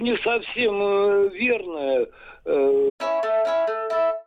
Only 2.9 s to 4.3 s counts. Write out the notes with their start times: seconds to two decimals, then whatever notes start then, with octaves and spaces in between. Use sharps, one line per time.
3.00 C#4 E4 C#5
3.23 A3
3.45 C#4 E4 C#5
3.67 A3
3.90 E4 A4